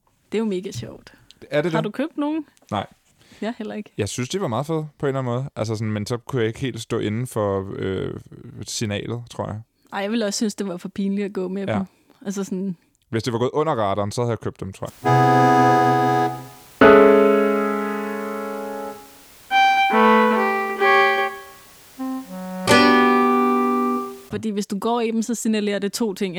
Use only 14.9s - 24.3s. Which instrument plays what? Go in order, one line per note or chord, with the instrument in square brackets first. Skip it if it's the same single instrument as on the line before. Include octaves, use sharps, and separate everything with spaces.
[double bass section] C3 [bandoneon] B3 E4 G#4
[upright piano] G#3 C#4 A4 E5 D#6 F#6
[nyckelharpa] G5
A3 B4
G4
G4 C#5
[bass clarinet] C4
F#3
[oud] B3 D4 F#4 [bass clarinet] G4